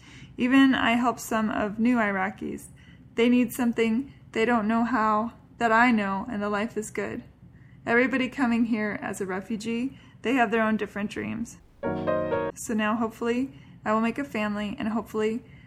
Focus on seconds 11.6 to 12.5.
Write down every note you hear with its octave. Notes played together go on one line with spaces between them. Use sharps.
F#2 D#3 F#3 A#3 A#4 C#5
C5 D#5
A#4 C#5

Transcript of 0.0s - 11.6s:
Even I help some of new Iraqis. They need something they don't know how that I know, and the life is good. Everybody coming here as a refugee, they have their own different dreams.